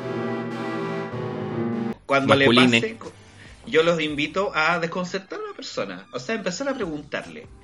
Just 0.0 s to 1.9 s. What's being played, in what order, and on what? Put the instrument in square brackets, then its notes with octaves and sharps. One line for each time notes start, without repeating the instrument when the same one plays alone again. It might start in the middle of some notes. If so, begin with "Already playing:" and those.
Already playing: [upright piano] B2 [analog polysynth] E3 A3 C#4 E4 G4
[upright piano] A#2
[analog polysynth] E3 A3 C#4 E4 G4
[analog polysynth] G#2 D#3 G#3 [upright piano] B2
[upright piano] B2
A#2
[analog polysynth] D#3 G#3